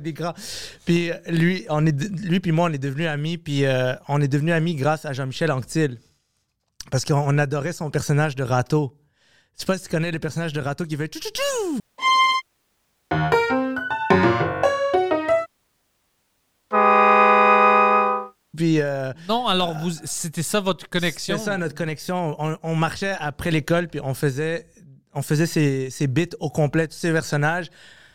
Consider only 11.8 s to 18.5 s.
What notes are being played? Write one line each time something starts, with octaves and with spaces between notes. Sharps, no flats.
C6
D#2
A#4
C4
F#6
A5
F#2
A#2
F#1
C#5
F#4
D#4
E5
G#3 G4 B4 D#6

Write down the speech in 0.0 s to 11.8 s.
être des grands. Puis lui, on est, lui puis moi, on est devenus amis, puis euh, on est devenus amis grâce à Jean-Michel Anctil. Parce qu'on on adorait son personnage de Rato. Je sais pas si tu connais le personnage de Rato qui fait tchou tchou tchou,